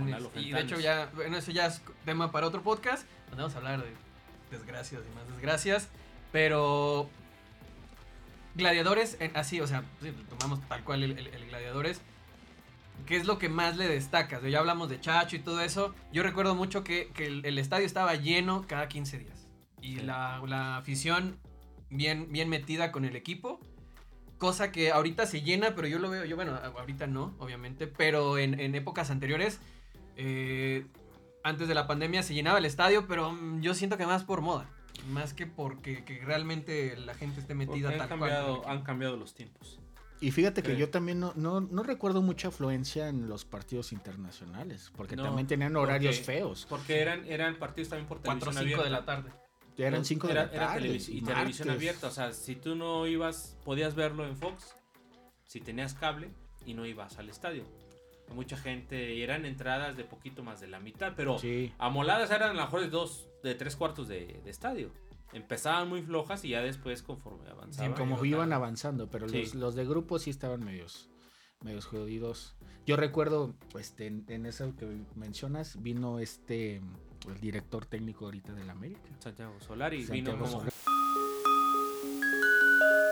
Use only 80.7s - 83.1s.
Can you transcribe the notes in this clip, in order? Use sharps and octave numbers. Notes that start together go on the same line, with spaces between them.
C#4 D#6
G#4
C#4 D#6
G#4
C#4
G#6
G#4
F#6
C#4 F#6
D#5
G#4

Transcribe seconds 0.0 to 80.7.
con Lalo Y de Fentanes. hecho ya, bueno, eso ya es tema para otro podcast, donde vamos a hablar de desgracias y más desgracias, pero Gladiadores, en- así, o sea, sí, tomamos tal cual el, el- el Gladiadores, ¿qué es lo que más le destacas? Ya hablamos de Chacho y todo eso, yo recuerdo mucho que, que el, el estadio estaba lleno cada 15 días, y Sí. la, la afición bien, bien metida con el equipo. Cosa que ahorita se llena, pero yo lo veo, yo bueno, ahorita no, obviamente, pero en, en épocas anteriores, eh, antes de la pandemia se llenaba el estadio, pero mm, yo siento que más por moda, más que porque que realmente la gente esté metida han tal cual. cambiado han cambiado los tiempos Y fíjate que Sí. yo también no, no, no recuerdo mucha afluencia en los partidos internacionales, porque No, también tenían horarios porque- feos. porque eran eran partidos también por 4 o televisión 5 de abierta. la tarde. Eran 5 de Era- la era tarde. televis- y martes. televisión abierta. O sea, si tú no ibas, podías verlo en Fox, si tenías cable y no ibas al estadio. Mucha gente y eran entradas de poquito más de la mitad, pero Sí. amoladas eran a lo mejor de dos, de tres cuartos de, de estadio. Empezaban muy flojas y ya después conforme avanzaban. como iban avanzando, pero Sí. los, los de grupo sí estaban medios, medios jodidos. Yo recuerdo, este, en, en eso que mencionas, vino este, el director técnico ahorita del América. Santiago Solari Santiago vino como Solari.